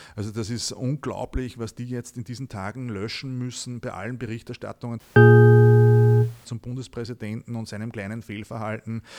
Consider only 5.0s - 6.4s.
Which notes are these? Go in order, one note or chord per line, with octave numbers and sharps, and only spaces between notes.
A#2 G#4 G6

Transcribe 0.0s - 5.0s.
Also das ist unglaublich, was die jetzt in diesen Tagen löschen müssen bei allen Berichterstattungen